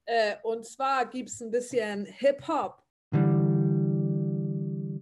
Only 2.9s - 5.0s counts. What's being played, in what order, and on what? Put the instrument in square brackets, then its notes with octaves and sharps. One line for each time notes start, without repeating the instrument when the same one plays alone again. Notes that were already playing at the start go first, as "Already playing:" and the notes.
[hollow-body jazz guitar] D3 E3 G3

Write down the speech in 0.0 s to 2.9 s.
äh, und zwar gibt es ein bisschen Hip-Hop